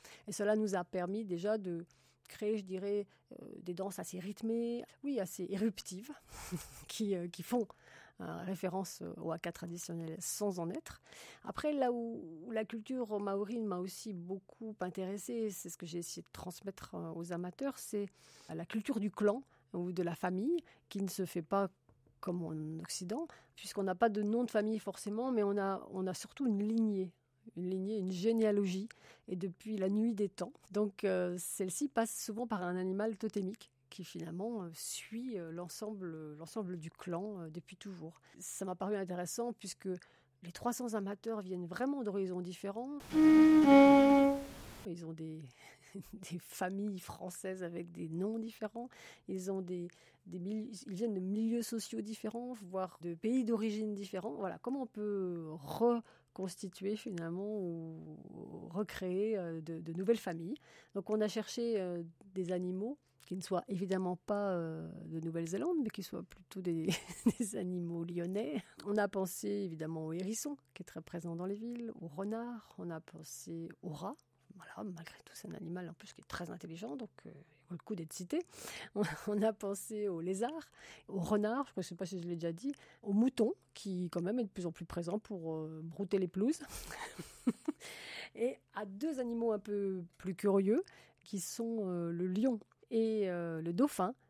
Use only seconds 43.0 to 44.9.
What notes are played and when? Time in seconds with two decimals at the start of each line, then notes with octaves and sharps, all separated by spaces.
43.14 D#4
43.67 C#4